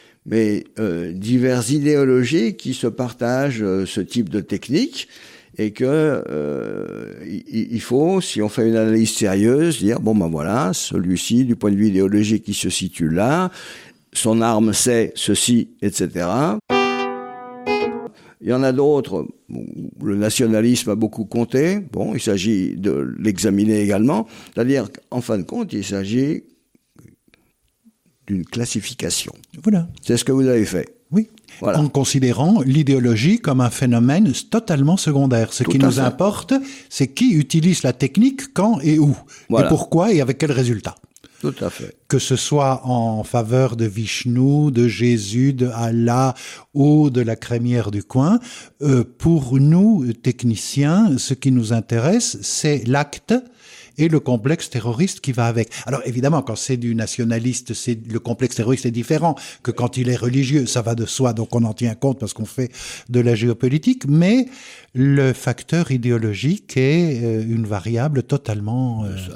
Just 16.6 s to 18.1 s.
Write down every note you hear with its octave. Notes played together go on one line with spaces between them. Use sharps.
B3 G4
B3 G#4
A#3